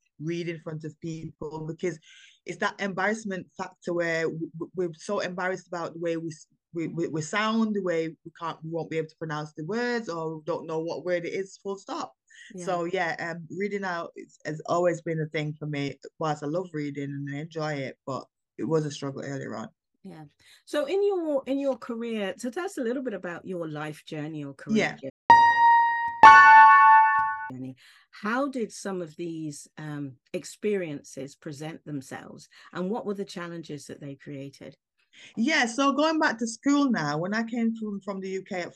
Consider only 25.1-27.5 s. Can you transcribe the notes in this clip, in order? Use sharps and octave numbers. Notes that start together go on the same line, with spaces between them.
A#5
A5 C#6 F#6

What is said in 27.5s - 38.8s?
journey. How did some of these um experiences present themselves and what were the challenges that they created yeah, so going back to school now, when I came from, from the UK at